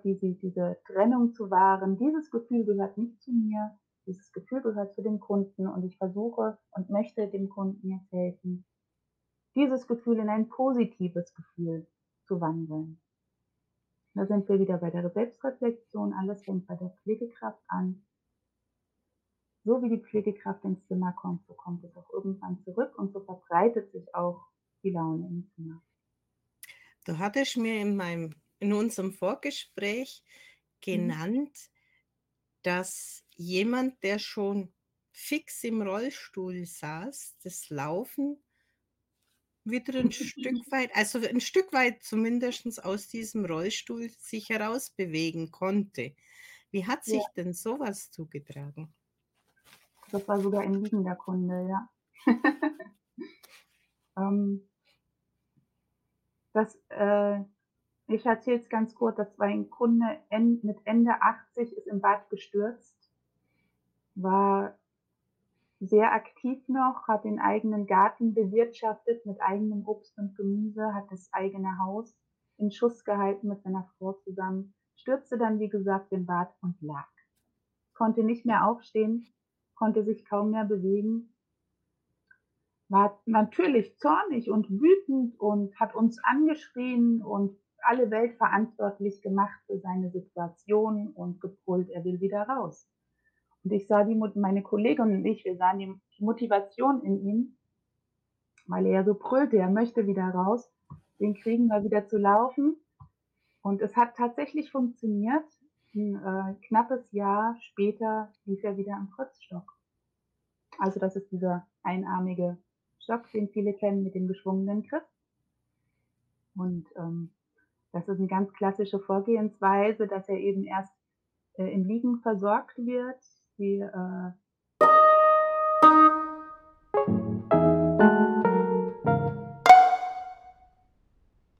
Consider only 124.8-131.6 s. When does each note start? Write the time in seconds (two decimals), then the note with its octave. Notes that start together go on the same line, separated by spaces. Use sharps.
124.81 D#5 A#5
125.82 D#4
126.94 G#4 C#5
127.07 F#2 A2
127.51 E2 D#4 G#4 E5
127.99 G#3 A3 F#4 A5 F#6
128.45 F#3 A4 A#4
129.04 E2 G#2 C#3 A#4 F5
129.66 F5 F#5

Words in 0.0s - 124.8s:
diese, diese Trennung zu wahren. Dieses Gefühl gehört nicht zu mir, dieses Gefühl gehört zu dem Kunden und ich versuche und möchte dem Kunden jetzt helfen, dieses Gefühl in ein positives Gefühl zu wandeln. Da sind wir wieder bei der Selbstreflexion. Alles fängt bei der Pflegekraft an. So wie die Pflegekraft ins Zimmer kommt, so kommt es auch irgendwann zurück und so verbreitet sich auch die Laune im Zimmer. Du hattest mir in meinem, in unserem Vorgespräch genannt, dass jemand, der schon fix im Rollstuhl saß, das Laufen wieder ein Stück weit, also ein Stück weit zumindest aus diesem Rollstuhl sich herausbewegen konnte. Wie hat sich ja. denn sowas zugetragen? Das war sogar ein liegender Kunde, ja. ähm, das, äh, ich erzähle es ganz kurz, das war ein Kunde mit Ende 80, ist im Bad gestürzt, war sehr aktiv noch, hat den eigenen Garten bewirtschaftet mit eigenem Obst und Gemüse, hat das eigene Haus in Schuss gehalten mit seiner Frau zusammen, stürzte dann, wie gesagt, im Bad und lag. Konnte nicht mehr aufstehen, konnte sich kaum mehr bewegen, war natürlich zornig und wütend und hat uns angeschrien und alle Welt verantwortlich gemacht für seine Situation und gebrüllt, er will wieder raus. Und ich sah die, meine Kollegin und ich, wir sahen die Motivation in ihm, weil er so brüllte, er möchte wieder raus. Den kriegen wir wieder zu laufen. Und es hat tatsächlich funktioniert. Ein äh, knappes Jahr später lief er wieder am Kreuzstock. Also das ist dieser einarmige Stock, den viele kennen mit dem geschwungenen Griff. Und ähm, das ist eine ganz klassische Vorgehensweise, dass er eben erst äh, im Liegen versorgt wird, die äh,